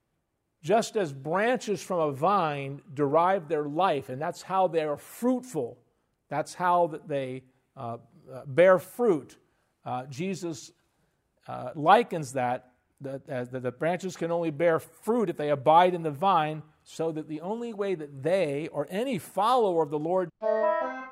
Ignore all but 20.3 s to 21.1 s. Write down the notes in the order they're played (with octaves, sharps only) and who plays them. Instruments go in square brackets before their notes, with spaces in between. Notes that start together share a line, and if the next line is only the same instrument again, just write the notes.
[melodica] A3 [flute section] D#5
[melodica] E4
[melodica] C4 [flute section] C5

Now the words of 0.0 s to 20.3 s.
just as branches from a vine derive their life, and that's how they are fruitful, that's how that they uh, uh, bear fruit. Uh, Jesus uh, likens that, that, that the branches can only bear fruit if they abide in the vine, so that the only way that they or any follower of the Lord